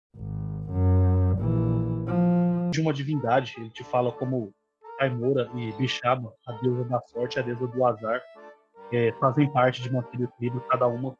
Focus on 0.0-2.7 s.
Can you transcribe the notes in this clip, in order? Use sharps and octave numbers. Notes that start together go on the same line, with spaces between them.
G#1
F#2
A#1 E3
F3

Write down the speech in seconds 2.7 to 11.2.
de uma divindade. Ele te fala como Taimora e Bishaba, a deusa da sorte a deusa do azar, é, fazem parte de manter o equilíbrio, cada uma